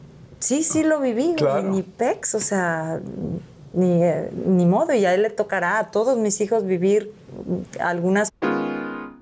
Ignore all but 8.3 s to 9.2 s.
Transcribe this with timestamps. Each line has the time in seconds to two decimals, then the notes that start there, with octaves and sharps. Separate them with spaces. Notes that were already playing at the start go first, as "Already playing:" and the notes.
8.42 D#3 G#3 B3 C#4 F4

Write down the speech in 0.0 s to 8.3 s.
sí, sí lo viví, Claro. ni pex, o sea, ni, eh, ni modo, y a él le tocará a todos mis hijos vivir algunas